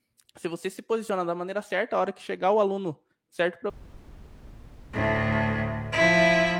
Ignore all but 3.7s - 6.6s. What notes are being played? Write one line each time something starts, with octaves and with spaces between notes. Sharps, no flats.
D2 A2
F3 E4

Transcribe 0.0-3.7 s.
se você se posiciona da maneira certa, a hora que chegar o aluno certo para